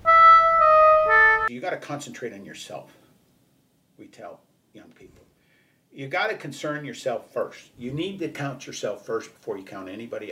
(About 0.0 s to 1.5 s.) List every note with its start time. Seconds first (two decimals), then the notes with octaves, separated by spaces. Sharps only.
0.07 E5
0.60 D#5
1.08 A4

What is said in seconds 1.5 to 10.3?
you got to concentrate on yourself. We tell young people, you got to concern yourself first. You need to count yourself first before you count anybody